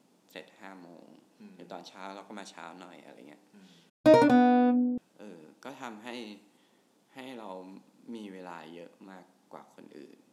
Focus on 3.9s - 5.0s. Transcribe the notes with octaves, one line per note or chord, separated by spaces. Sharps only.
D#4
A#4
D4
B3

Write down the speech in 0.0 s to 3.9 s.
เสร็จห้าโมงอืมเดี๋ยวตอนเช้าเราก็มาเช้าหน่อยอะไรเงี้ยอืม